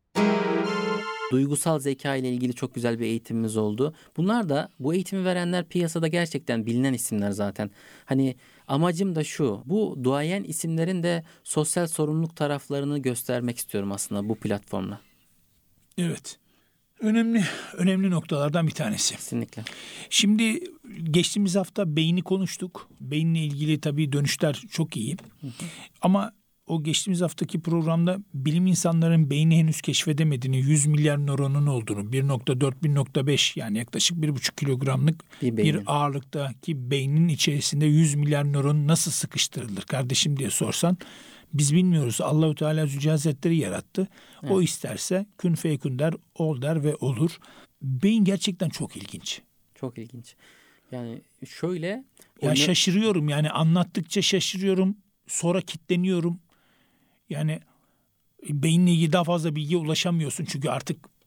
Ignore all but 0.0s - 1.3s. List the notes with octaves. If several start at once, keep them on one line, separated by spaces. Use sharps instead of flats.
E3 F#3 G#3 E4 G4 A#4
A4 C6 F6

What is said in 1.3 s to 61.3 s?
Duygusal zeka ile ilgili çok güzel bir eğitimimiz oldu. Bunlar da bu eğitimi verenler piyasada gerçekten bilinen isimler zaten. Hani amacım da şu. Bu duayen isimlerin de sosyal sorumluluk taraflarını göstermek istiyorum aslında bu platformla. Evet. Önemli önemli noktalardan bir tanesi. Kesinlikle. Şimdi geçtiğimiz hafta beyni konuştuk. Beyinle ilgili tabii dönüşler çok iyi. Ama o geçtiğimiz haftaki programda bilim insanların beyni henüz keşfedemediğini, 100 milyar nöronun olduğunu, 1.4-1.5 yani yaklaşık 1.5 kilogramlık Bir bir, beynin. ağırlıktaki beynin içerisinde 100 milyar nöron nasıl sıkıştırılır kardeşim diye sorsan biz bilmiyoruz. Allahu Teala Hazretleri yarattı. O isterse kün feyekün der, ol der ve olur. Beyin gerçekten çok ilginç. Çok ilginç. Yani şöyle Ya şaşırıyorum yani anlattıkça şaşırıyorum. Sonra kitleniyorum. Yani beyinle ilgili daha fazla bilgiye ulaşamıyorsun. Çünkü artık